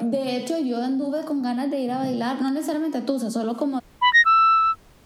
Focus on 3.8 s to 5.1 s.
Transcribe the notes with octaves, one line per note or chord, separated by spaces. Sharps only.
B5
A#6
E6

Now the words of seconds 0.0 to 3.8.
De hecho, yo anduve con ganas de ir a bailar, no necesariamente tusa, solo como